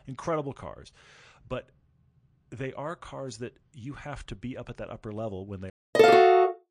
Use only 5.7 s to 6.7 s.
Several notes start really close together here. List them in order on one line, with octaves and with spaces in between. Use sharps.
D#5 A4 F5 G4 F#4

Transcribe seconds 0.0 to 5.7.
Incredible cars. But they are cars that you have to be up at that upper level when they